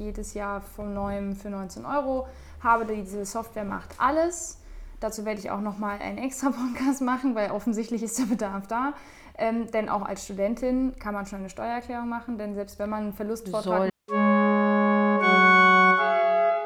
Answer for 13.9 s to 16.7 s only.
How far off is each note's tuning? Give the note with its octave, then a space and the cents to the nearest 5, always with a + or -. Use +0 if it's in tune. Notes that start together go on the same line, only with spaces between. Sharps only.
G#3 +0 C#5 +0
F#3 +20 F#5 +0 C#6 +0
G#4 +5 E5 +45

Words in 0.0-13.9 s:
jedes Jahr von neuem für 19 Euro habe. Diese Software macht alles. Dazu werde ich auch nochmal einen extra Podcast machen, weil offensichtlich ist der Bedarf da. Ähm, denn auch als Studentin kann man schon eine Steuererklärung machen, denn selbst wenn man einen Verlustvortrag